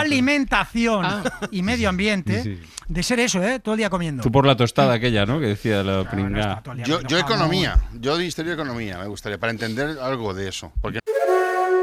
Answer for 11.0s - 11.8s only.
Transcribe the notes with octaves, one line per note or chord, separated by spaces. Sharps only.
A4
C#5
F5
F#4